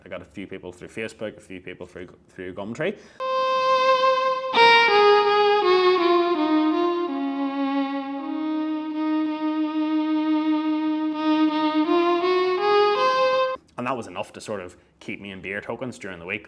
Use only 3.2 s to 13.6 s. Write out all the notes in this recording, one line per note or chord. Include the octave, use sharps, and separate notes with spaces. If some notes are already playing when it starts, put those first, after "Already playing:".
Already playing: C5
A#4
G#4
G#4
F#4
F4
D#4
F4
C#4
D#4
D#4
D#4
D#4
D#4
F4
F#4
G#4
C5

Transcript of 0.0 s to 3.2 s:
I got a few people through Facebook, a few people through through Gumtree,